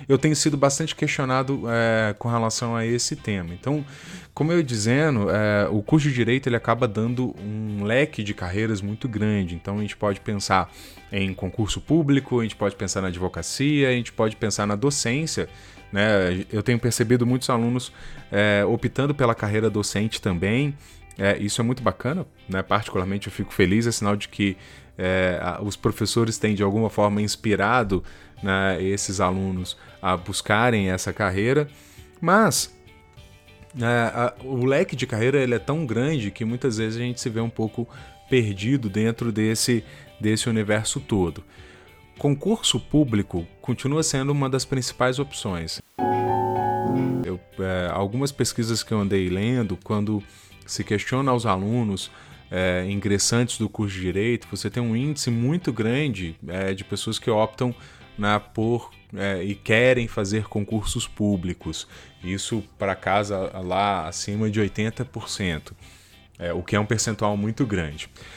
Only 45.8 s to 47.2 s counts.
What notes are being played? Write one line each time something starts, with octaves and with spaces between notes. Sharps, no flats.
A1 A2 F#3 B3 F#5 G#5
G5 A5
F#5 G#5
C2 C3 F3 A3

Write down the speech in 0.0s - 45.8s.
Eu tenho sido bastante questionado é, com relação a esse tema. Então, como eu ia dizendo, é, o curso de direito ele acaba dando um leque de carreiras muito grande. Então, a gente pode pensar em concurso público, a gente pode pensar na advocacia, a gente pode pensar na docência. Né? Eu tenho percebido muitos alunos é, optando pela carreira docente também. É, isso é muito bacana, né? particularmente eu fico feliz, é sinal de que é, os professores têm de alguma forma inspirado né, esses alunos a buscarem essa carreira, mas é, a, o leque de carreira ele é tão grande que muitas vezes a gente se vê um pouco perdido dentro desse, desse universo todo. Concurso público continua sendo uma das principais opções.